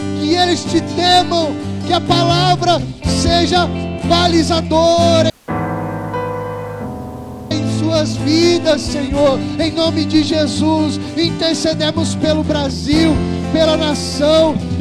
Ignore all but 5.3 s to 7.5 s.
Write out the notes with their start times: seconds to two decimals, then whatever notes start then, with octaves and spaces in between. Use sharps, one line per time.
5.48 G#1 G#2 E3 B3
6.14 B4
6.80 E1 D2 C3 G#3 B3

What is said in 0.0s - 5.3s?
que eles te temam, que a palavra seja balizadora